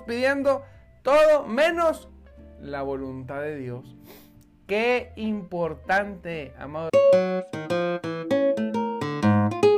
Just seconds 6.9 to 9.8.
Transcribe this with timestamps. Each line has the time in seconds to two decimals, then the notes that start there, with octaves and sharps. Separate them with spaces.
6.93 C#5
7.13 F#3
7.53 D#3
7.70 F3
8.04 E3
8.31 C#4
8.57 A3
8.74 A#4
9.01 D3
9.23 G#2
9.51 F4
9.63 G#4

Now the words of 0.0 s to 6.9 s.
pidiendo todo menos la voluntad de Dios. Qué importante, amado